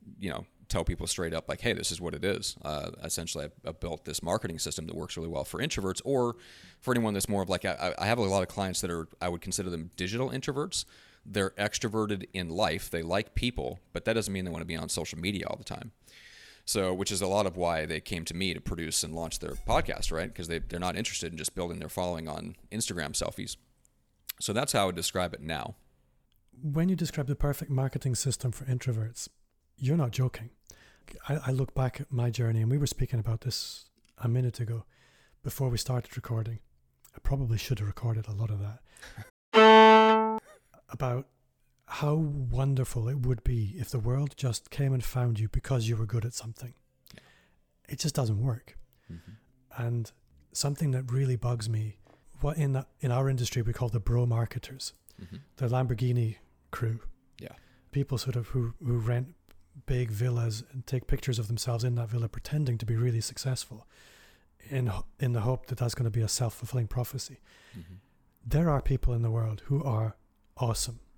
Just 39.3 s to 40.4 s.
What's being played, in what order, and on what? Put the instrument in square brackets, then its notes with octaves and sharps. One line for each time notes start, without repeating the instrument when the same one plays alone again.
[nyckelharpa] A3 A4